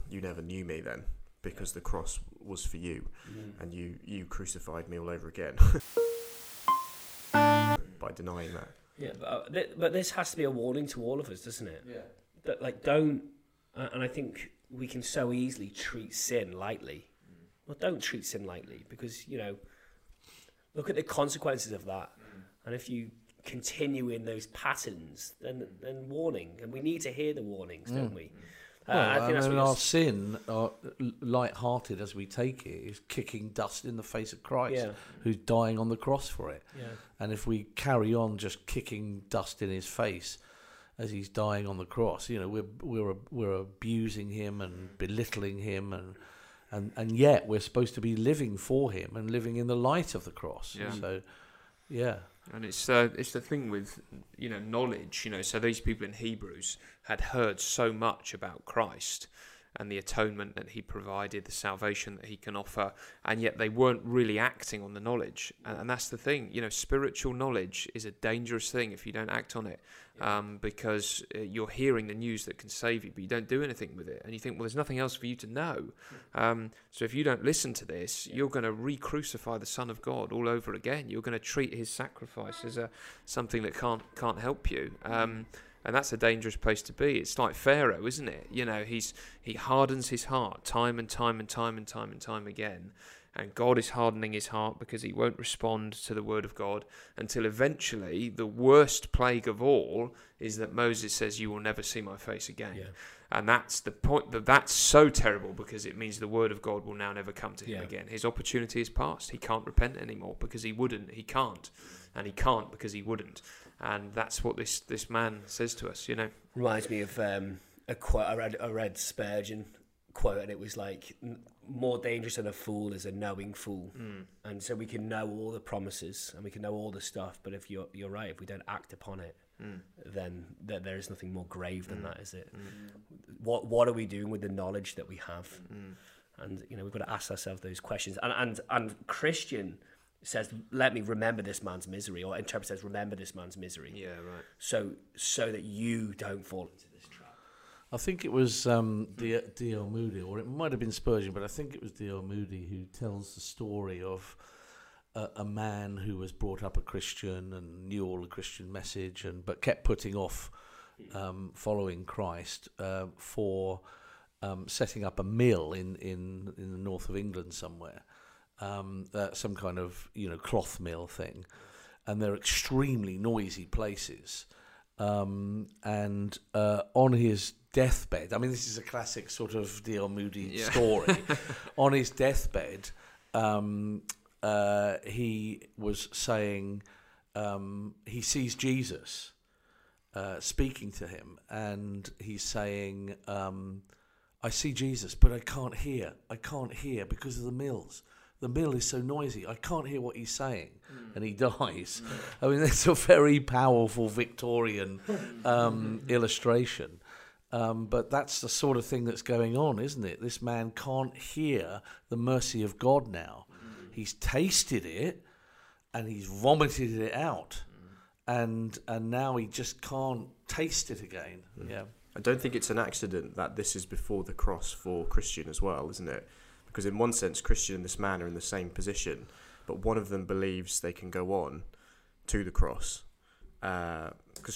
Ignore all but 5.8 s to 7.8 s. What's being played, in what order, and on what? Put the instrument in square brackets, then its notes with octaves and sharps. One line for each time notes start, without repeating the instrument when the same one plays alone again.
[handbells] A#4
C6
[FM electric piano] A2 [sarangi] D4 [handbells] A5 F#6